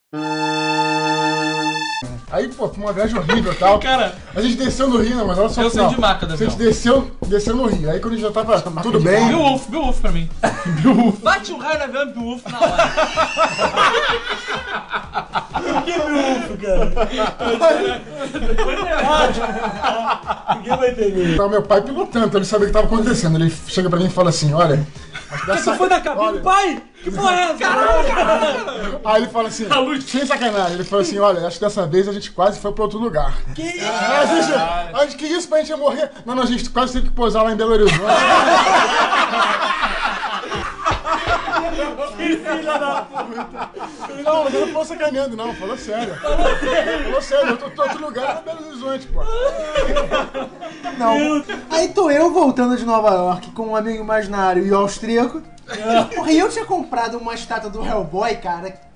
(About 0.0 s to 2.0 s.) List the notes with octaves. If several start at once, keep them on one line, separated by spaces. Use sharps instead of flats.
D#3 A5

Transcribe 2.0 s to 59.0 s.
né? Aí, pô, foi uma viagem horrível e tal. Cara, A gente desceu no Rio, né? Mas olha só Eu sei final. de maca do A gente avião. desceu, desceu no Rio. Aí quando a gente já tava tudo bem. Beowulf, Beowulf pra mim. Bate um raio no avião e Beowulf na hora. É. Ninguém vai entender. Tava meu pai pilotando, então ele sabia o que tava acontecendo. Ele chega pra mim e fala assim: olha. acho que Você dessa- foi na cabine, olha, pai? Que porra é essa? Aí ele fala assim, sem sacanagem, ele falou assim, olha, acho que dessa vez a gente quase foi pra outro lugar. Que isso? A gente, a gente, que isso pra gente ia morrer? Não, não, a gente quase teve que posar lá em Belo Horizonte. Não, mas ele não falou sacaneando, não, falou sério. Falou sério, eu tô em outro lugar, é Belo Horizonte, pô. Não. Aí tô eu voltando de Nova York com um amigo imaginário e o austríaco. Porra, e eu tinha comprado uma estátua do Hellboy, cara.